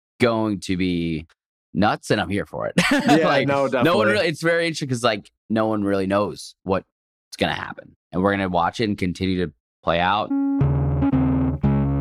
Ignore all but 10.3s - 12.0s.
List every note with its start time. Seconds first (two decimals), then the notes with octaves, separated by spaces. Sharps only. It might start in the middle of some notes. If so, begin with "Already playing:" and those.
Already playing: C#4
10.61 D#2 C#3
11.02 C#4
11.12 D#2 C#3 C4
11.63 C#2 C#3 G#3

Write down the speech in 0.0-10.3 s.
going to be nuts, and I'm here for it. Yeah, like, no, definitely. No one really. It's very interesting because like no one really knows what's going to happen, and we're going to watch it and continue to play out.